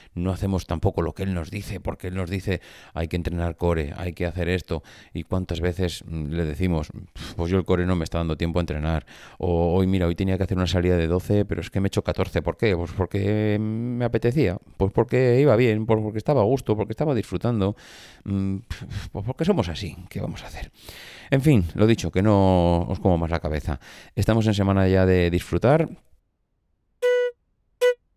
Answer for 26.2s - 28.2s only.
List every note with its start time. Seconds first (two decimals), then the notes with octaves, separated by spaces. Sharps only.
27.02 B4
27.81 B4